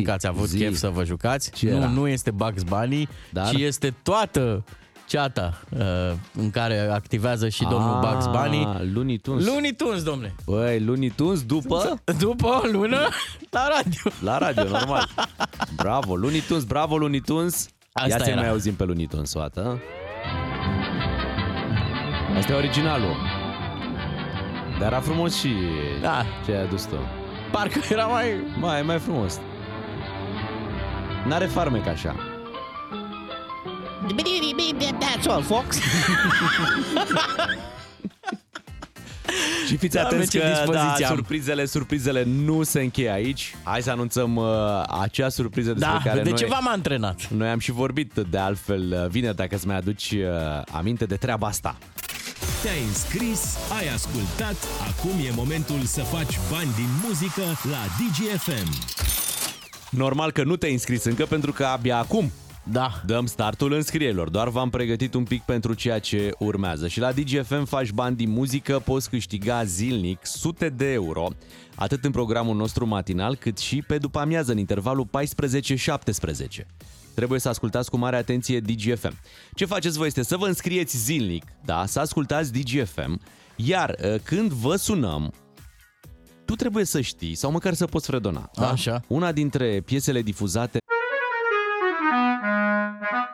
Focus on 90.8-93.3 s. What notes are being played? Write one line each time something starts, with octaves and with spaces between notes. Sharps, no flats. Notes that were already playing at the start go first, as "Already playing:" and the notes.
A#4
B4
C#5
B4
A#4
A#4
G#4
G#4
F#4
E4
D#4
B3
G#3
G#3
B3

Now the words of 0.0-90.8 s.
că ați avut zi. chef să vă jucați. Ce nu, era? nu este Bugs Bunny, Dar? ci este toată ceata uh, în care activează și domnul Bugs Bunny. Ah, Looney Tunes. Looney Tunes, domnule. Băi, Looney Tunes după? După o lună la radio. La radio, normal. Bravo, Looney Tunes, bravo Looney Tunes. Asta Ia să era. mai auzim pe Looney Tunes o dată. Asta e originalul. Dar era frumos și Da. ce ai adus tu. Parcă era mai... Mai, e mai frumos. N-are farmec așa. That's all, Fox. Și fiți Doamne, atenți ce că dispoziție da, am. surprizele, surprizele nu se încheie aici. Hai să anunțăm uh, acea surpriză despre Da, care de noi... ce v-am antrenat? Noi am și vorbit de altfel uh, vineri, dacă îți mai aduci uh, aminte de treaba asta. Te-ai înscris, ai ascultat, acum e momentul să faci bani din muzică la DGFM. Normal că nu te-ai înscris încă pentru că abia acum Da. dăm startul înscrierilor. Doar v-am pregătit un pic pentru ceea ce urmează. Și la DGFM faci bani din muzică, poți câștiga zilnic sute de euro, atât în programul nostru matinal, cât și pe după amiază, în intervalul 14-17. Trebuie să ascultați cu mare atenție DGFM. Ce faceți voi este să vă înscrieți zilnic, da, să ascultați DGFM, iar uh, când vă sunăm, tu trebuie să știi, sau măcar să poți fredona, da? Așa. una dintre piesele difuzate